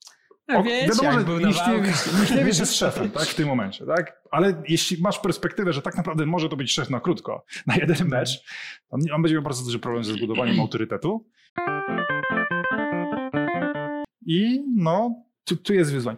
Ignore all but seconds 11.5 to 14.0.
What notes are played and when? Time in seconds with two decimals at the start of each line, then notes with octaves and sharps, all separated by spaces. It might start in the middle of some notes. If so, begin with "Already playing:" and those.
11.58 F4
11.67 D3 G4
11.88 F3 A3 C4
11.98 D5
12.09 D3 C5
12.23 C5
12.30 F3 A3 C4
12.37 D5
12.51 F3 C5
12.64 C5
12.71 A3 C4
12.78 D4
12.92 F3
13.12 A3
13.17 C4
13.34 D3 D4
13.48 F4
13.54 F3 C4
13.62 D4
13.75 D3 D4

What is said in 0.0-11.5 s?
O, Wiecie, wiadomo, że był. Michniewicz jest szefem, tak, w tym momencie, tak? Ale jeśli masz perspektywę, że tak naprawdę może to być szef na krótko, na jeden mecz, to on będzie miał bardzo duży problem ze zbudowaniem autorytetu